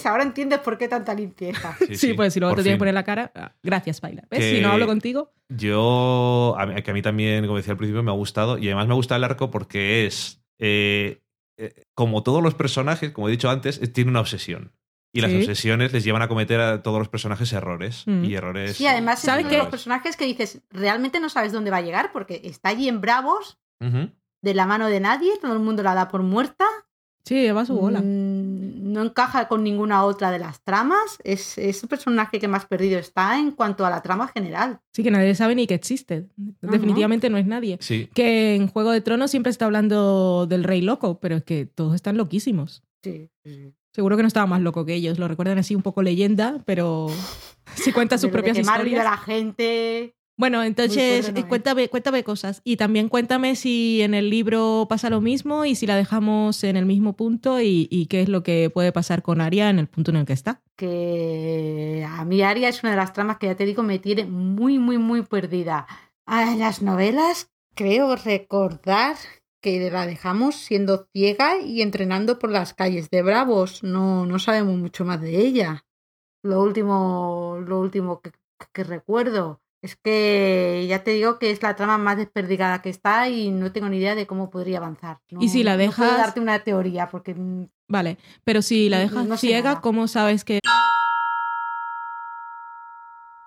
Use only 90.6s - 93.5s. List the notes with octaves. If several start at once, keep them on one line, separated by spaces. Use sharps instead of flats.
A#5 E6 F6 G#6 F7 G7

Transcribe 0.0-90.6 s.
Ahora entiendes por qué tanta limpieza. sí, Sí, pues si luego por te tienes que poner la cara. ah, Gracias, Paila. ¿Ves? Que- Si no hablo contigo. Yo, a mí, que a mí también, como decía al principio, me ha gustado y además me gusta el arco porque es, eh, eh, como todos los personajes, como he dicho antes, eh, tiene una obsesión. Y las Sí. obsesiones les llevan a cometer a todos los personajes errores. Mm. Y errores. Sí, además es ¿Sabes uno qué? de los personajes que dices, realmente no sabes dónde va a llegar porque está allí en Bravos, de la mano de nadie, todo el mundo la da por muerta. Sí, va a su bola. Mm, No encaja con ninguna otra de las tramas. Es, es el personaje que más perdido está en cuanto a la trama general. Sí, que nadie sabe ni que existe. Definitivamente no es nadie. Sí. Que en Juego de Tronos siempre está hablando del rey loco, pero es que todos están loquísimos. Sí. Seguro que no estaba más loco que ellos. Lo recuerdan así un poco leyenda, pero si cuenta sus Pero de propias quemar viva historias. a la gente. Bueno, entonces fuerte, ¿no, eh, cuéntame, cuéntame cosas. Y también cuéntame si en el libro pasa lo mismo y si la dejamos en el mismo punto y, y qué es lo que puede pasar con Aria en el punto en el que está. que a mí Aria es una de las tramas que ya te digo me tiene muy, muy, muy perdida. En las novelas creo recordar que la dejamos siendo ciega y entrenando por las calles de Bravos. No, no sabemos mucho más de ella. Lo último, lo último que, que recuerdo es que ya te digo que es la trama más desperdigada que está y no tengo ni idea de cómo podría avanzar. No- Y si la no puedo dejas- darte una teoría porque mm, Vale, pero si la dejas no ciega. ¿cómo sabes que